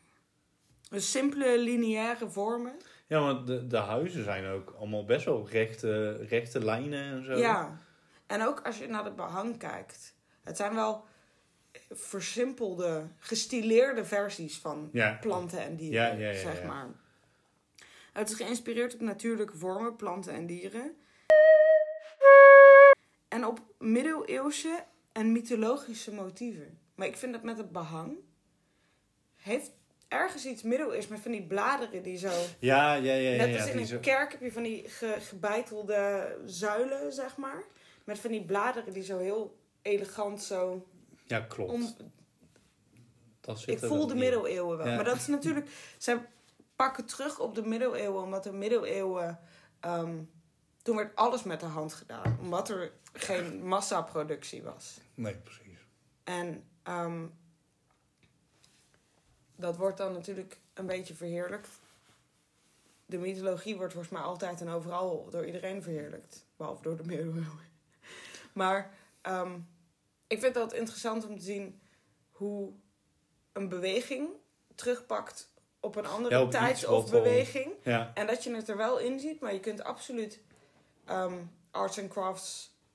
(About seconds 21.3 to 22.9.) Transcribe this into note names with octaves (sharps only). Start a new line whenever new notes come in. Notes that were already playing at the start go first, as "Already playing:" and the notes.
Already playing: D#5
C#5